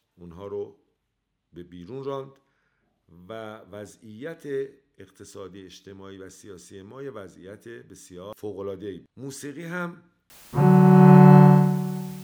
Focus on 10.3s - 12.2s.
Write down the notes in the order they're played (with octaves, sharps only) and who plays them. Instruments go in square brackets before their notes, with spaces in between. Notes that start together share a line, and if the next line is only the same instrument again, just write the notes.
[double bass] D3 F#3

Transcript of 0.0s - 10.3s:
اونها رو به بیرون راند و وضعیت اقتصادی اجتماعی و سیاسی ما یه وضعیت بسیار فوق‌العاده ای موسیقی هم